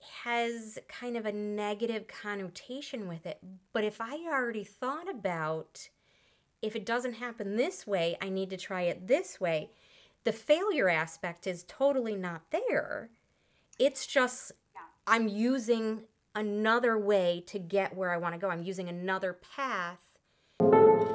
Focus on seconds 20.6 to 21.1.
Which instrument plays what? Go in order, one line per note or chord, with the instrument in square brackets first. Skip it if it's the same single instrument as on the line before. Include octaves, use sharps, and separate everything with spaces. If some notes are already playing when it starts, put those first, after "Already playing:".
Already playing: [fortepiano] A2 F3 G#3 C4 F4
A4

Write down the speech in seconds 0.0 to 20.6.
has kind of a negative connotation with it. But if I already thought about if it doesn't happen this way, I need to try it this way. The failure aspect is totally not there. It's just I'm using another way to get where I want to go. I'm using another path